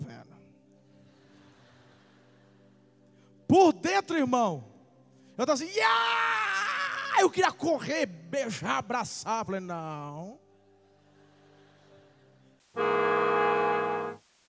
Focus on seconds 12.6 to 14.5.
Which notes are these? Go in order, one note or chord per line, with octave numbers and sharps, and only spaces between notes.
G#2 E3 A#3 G#4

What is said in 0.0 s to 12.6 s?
vendo. Por dentro, irmão, eu estava assim, yeah! eu queria correr, beijar, abraçar. Falei, não.